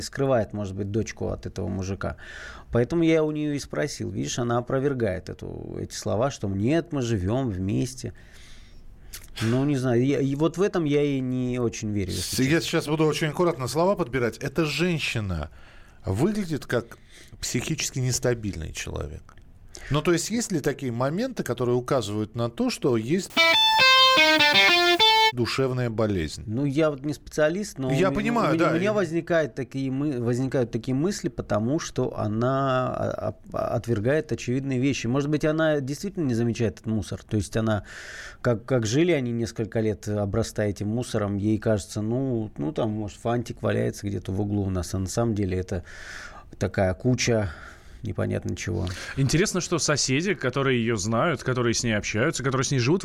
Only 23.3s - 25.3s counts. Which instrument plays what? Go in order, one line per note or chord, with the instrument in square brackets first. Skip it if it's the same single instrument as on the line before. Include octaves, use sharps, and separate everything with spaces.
[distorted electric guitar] E4
A5
C5
D#4
D4
G3
F4
A4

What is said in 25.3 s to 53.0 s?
душевная болезнь? Ну, я вот не специалист, но я у, понимаю, у, да. у меня возникают такие, возникают такие мысли, потому что она а, а, отвергает очевидные вещи. Может быть, она действительно не замечает этот мусор. То есть, она, как, как жили они несколько лет, обрастая этим мусором, ей кажется, ну, ну там, может, фантик валяется где-то в углу у нас, а на самом деле это такая куча непонятно чего. Интересно, что соседи, которые ее знают, которые с ней общаются, которые с ней живут